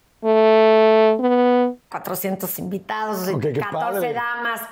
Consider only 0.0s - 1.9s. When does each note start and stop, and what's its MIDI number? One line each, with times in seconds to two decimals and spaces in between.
0.25 1.14 57
1.20 1.68 59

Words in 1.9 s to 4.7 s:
400 invitados, Ok, qué 14 padre. damas,